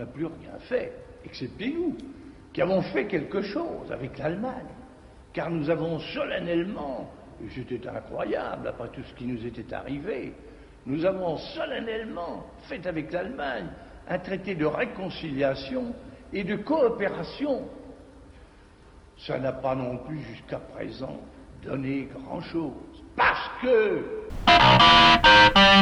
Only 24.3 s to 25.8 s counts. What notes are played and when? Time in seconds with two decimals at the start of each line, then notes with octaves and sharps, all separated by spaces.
24.48 E4 F5
24.60 B1
24.80 A#3 E4
25.24 D#4 C5
25.56 G3